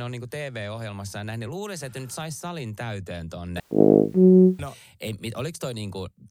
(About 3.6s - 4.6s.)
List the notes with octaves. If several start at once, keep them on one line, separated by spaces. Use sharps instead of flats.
G#1
F#3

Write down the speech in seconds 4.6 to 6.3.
No. Ei, oliko toi, niinku,